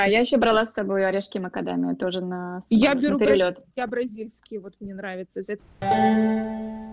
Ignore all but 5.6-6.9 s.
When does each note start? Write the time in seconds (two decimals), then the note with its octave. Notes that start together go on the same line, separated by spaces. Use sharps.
5.82 G3
5.91 A3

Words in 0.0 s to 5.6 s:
Да, я еще брала с собой орешки макадамия тоже на, я беру на перелет. Бразиль, я бразильские, вот мне нравится взять.